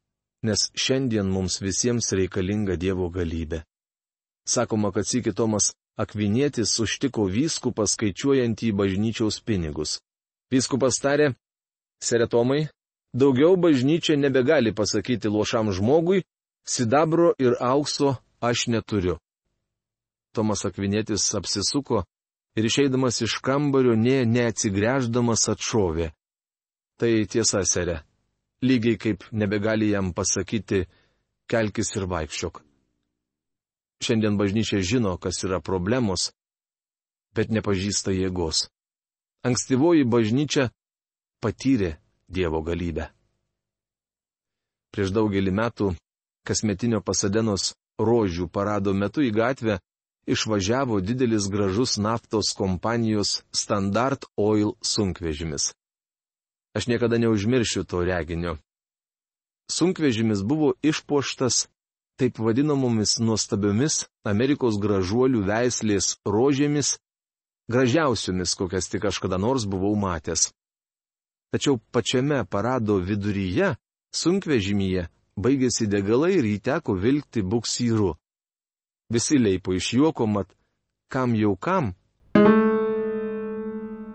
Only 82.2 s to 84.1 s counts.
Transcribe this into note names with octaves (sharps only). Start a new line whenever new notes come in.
G#3
A3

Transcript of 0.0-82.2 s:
nes šiandien mums visiems reikalinga Dievo galybė. Sakoma, kad sikitomas Akvinėtis užtiko vyskupą skaičiuojant į bažnyčiaus pinigus. Vyskupas tarė, Seretomai, daugiau bažnyčia nebegali pasakyti lošam žmogui, sidabro ir aukso aš neturiu. Tomas Akvinėtis apsisuko ir išeidamas iš kambario nė neatsigręždamas atšovė. Tai tiesa, serė. Lygiai kaip nebegali jam pasakyti, kelkis ir vaikščiok. Šiandien bažnyčia žino, kas yra problemos, bet nepažįsta jėgos. Ankstyvoji bažnyčia patyrė Dievo galybę. Prieš daugelį metų kasmetinio pasadenos rožių parado metu į gatvę išvažiavo didelis gražus naftos kompanijos Standard Oil sunkvežimis. Aš niekada neužmiršiu to reginio. Sunkvežimis buvo išpuoštas taip vadinamomis nuostabiomis Amerikos gražuolių veislės rožėmis, gražiausiomis, kokias tik aš kada nors buvau matęs. Tačiau pačiame parado viduryje, sunkvežimyje, baigėsi degalai ir jį teko vilkti buksyru. Visi leipo iš juoko, mat kam jau kam,